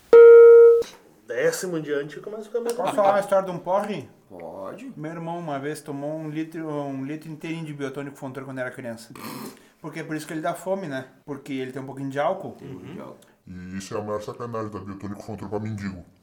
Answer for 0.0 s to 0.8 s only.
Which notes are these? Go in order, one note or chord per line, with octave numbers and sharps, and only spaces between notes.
A#4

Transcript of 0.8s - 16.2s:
décimo em diante começa a ficar meio Posso falar uma história de um porre? Pode. Meu irmão uma vez tomou um litro, um litro inteirinho de biotônico fontoura quando era criança. Porque é por isso que ele dá fome, né? Porque ele tem um pouquinho de álcool. Legal. E isso é a maior sacanagem da Biotônico Fontoura pra mendigo.